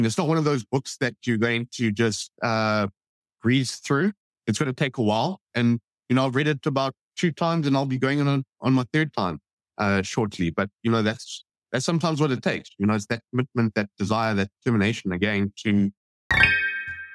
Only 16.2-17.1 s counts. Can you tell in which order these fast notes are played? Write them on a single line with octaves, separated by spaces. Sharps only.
A#6 A6 C#7 G6 D#7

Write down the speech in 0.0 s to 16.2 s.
It's not one of those books that you're going to just uh, breeze through. It's going to take a while. And, you know, I've read it about two times and I'll be going on on my third time uh, shortly. But, you know, that's, that's sometimes what it takes. You know, it's that commitment, that desire, that determination again to